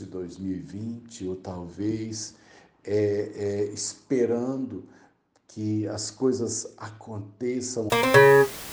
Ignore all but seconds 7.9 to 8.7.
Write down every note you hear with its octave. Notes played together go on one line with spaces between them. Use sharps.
A#3
C4
C#3